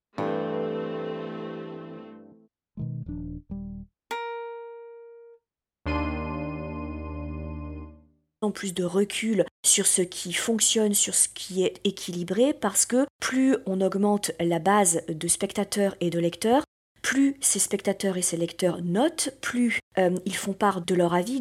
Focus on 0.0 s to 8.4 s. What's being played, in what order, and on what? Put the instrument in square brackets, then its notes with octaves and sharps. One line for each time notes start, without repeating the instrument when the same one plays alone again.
[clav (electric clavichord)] G2 [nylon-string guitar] E3 [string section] A3 C4 [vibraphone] G4 A4
[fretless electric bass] B2 D#3 G#3
D#1 F3 D4
D#1 G3
[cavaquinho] A#4
[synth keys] D#2 D4 C6 D#7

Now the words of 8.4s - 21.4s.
en plus de recul sur ce qui fonctionne, sur ce qui est équilibré, parce que plus on augmente la base de spectateurs et de lecteurs, plus ces spectateurs et ces lecteurs notent, plus euh, ils font part de leur avis,